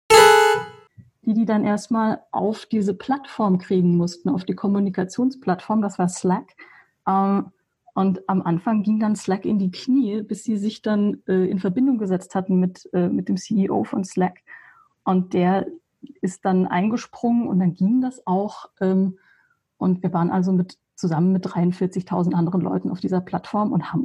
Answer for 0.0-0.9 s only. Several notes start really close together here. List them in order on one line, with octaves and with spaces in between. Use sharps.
A4 G#4 B4